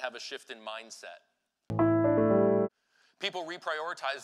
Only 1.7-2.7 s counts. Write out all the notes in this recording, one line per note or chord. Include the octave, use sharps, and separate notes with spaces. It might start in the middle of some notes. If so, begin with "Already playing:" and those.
Already playing: A2 E3
E4
D4
A3
G3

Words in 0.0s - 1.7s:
have a shift in mindset.